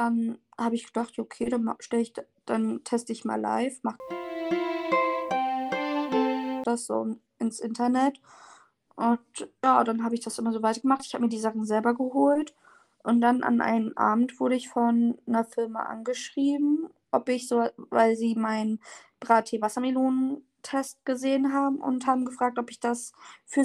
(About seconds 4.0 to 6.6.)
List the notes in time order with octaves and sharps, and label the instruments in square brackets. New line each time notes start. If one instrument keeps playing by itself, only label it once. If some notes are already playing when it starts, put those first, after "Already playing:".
Already playing: [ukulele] C5
[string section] E4 [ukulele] F4
[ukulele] F4
C5
[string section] C4 [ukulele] G5
[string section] D4 [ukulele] C5
[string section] C4 [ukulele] A4